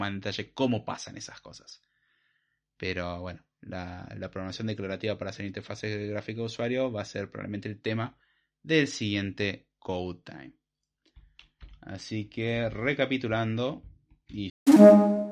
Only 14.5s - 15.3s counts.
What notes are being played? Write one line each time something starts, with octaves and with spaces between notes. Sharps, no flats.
C#4
D#4
G#3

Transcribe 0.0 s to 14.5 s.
más en detalle cómo pasan esas cosas. Pero bueno, la, programación declarativa para hacer interfaces gráficas de usuario va a ser probablemente el tema del siguiente Code Time. Así que recapitulando, y